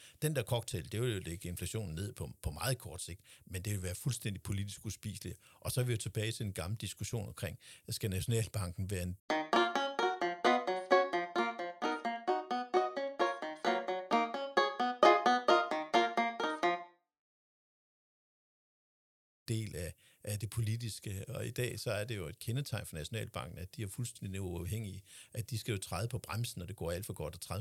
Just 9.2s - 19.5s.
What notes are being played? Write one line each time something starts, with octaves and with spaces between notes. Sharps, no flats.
D#3
A#3 F4
C#4
F#4 A#4
F3
B3 F4 B4 D#5
F#3
C#4 F#4 C#5
F3
A#3 F4
F3
B3 D#4 A#4
A#3
D#4 F#4
B3
F#4 B4 D#5
C#4
F4 A#4 C#5
D#3
F#3 A#3 F4 B4
F#3
A#3 D#4
C#4
G#4 C#5
B3
F4 G#4 B4 D#5
B3
F4 A#4 D#5
D#3
A#3 F4 A#4
A#3
D#4 A#4
F3